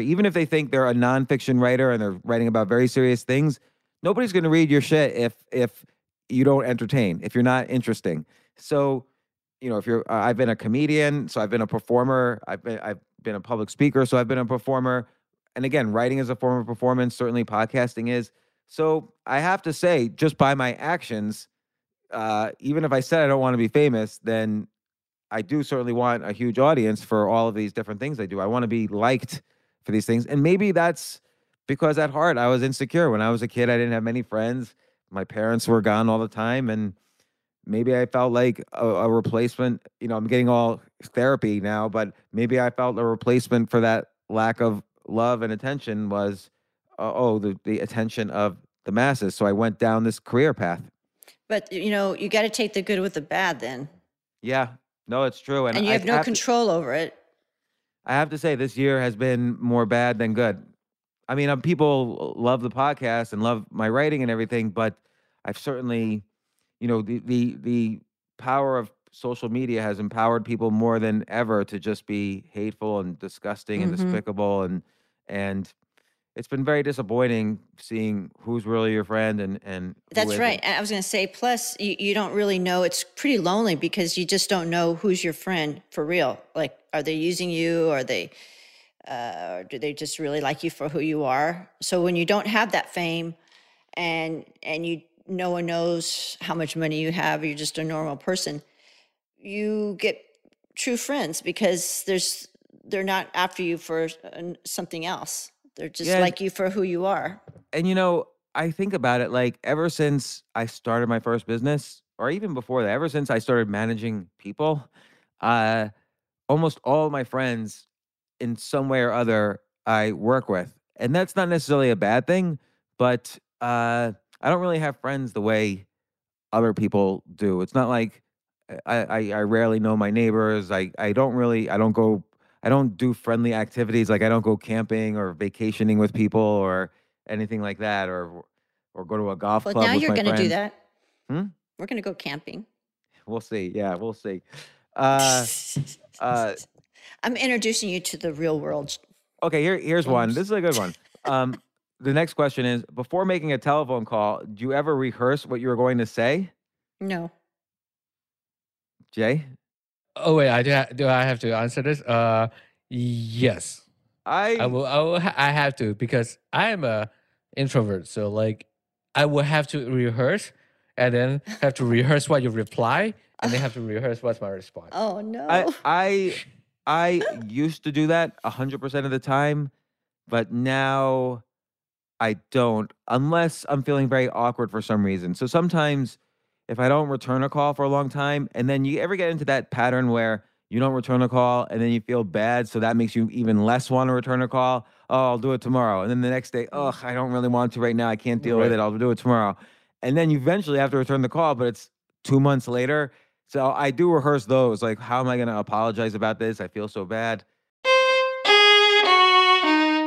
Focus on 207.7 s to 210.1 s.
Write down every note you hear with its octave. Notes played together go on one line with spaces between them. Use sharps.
C5
G#4
F#4
D#4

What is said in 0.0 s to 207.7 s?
even if they think they're a nonfiction writer and they're writing about very serious things, nobody's going to read your shit if if you don't entertain, if you're not interesting. So, you know, if you're I've been a comedian, so I've been a performer, I've been I've been a public speaker, so I've been a performer. And again, writing is a form of performance, certainly podcasting is. So, I have to say just by my actions uh, even if I said I don't want to be famous, then I do certainly want a huge audience for all of these different things I do. I want to be liked for these things. And maybe that's because at heart I was insecure. When I was a kid, I didn't have many friends. My parents were gone all the time. And maybe I felt like a, a replacement. You know, I'm getting all therapy now, but maybe I felt a replacement for that lack of love and attention was, uh, oh, the, the attention of the masses. So I went down this career path. But you know, you got to take the good with the bad then, Yeah, no, it's true, and you I have no to- control over it. I have to say, this year has been more bad than good. I mean, um, people love the podcast and love my writing and everything, but I've certainly, you know, the the the power of social media has empowered people more than ever to just be hateful and disgusting and Mhm. despicable and and it's been very disappointing seeing who's really your friend and and That's right. I was going to say, plus, you, you don't really know. It's pretty lonely because you just don't know who's your friend for real. Like, are they using you? Are they, uh, or do they just really like you for who you are? So when you don't have that fame, and and you no one knows how much money you have, you're just a normal person. You get true friends because there's they're not after you for something else. They're just Yeah. like you for who you are. and you know, I think about it like ever since I started my first business, or even before that, ever since I started managing people, uh, almost all my friends, in some way or other, I work with, and that's not necessarily a bad thing, but uh, I don't really have friends the way other people do. It's not like I, I, I rarely know my neighbors. I, I don't really, I don't go, I don't do friendly activities. Like I don't go camping or vacationing with people or anything like that, or or go to a golf Well, club. now you're going to do that. Hmm? We're going to go camping. We'll see. Yeah, we'll see. Uh, uh, I'm introducing you to the real world. okay, here, here's one. This is a good one. Um, the next question is: Before making a telephone call, do you ever rehearse what you were going to say, No. Jay? Oh wait, I do. Ha- do I have to answer this? Uh, yes, I, I will. I will. Ha- I have to because I am a introvert. So like, I will have to rehearse, and then have to rehearse what you reply, and then have to rehearse what's my response. Oh, no. I, I, I used to do that hundred percent of the time, but now I don't, unless I'm feeling very awkward for some reason. So sometimes, if I don't return a call for a long time, and then you ever get into that pattern where you don't return a call and then you feel bad, so that makes you even less want to return a call. Oh, I'll do it tomorrow, and then the next day, oh, I don't really want to right now. I can't deal with it. I'll do it tomorrow, and then you eventually have to return the call, but it's two months later So I do rehearse those. Like, how am I going to apologize about this? I feel so bad.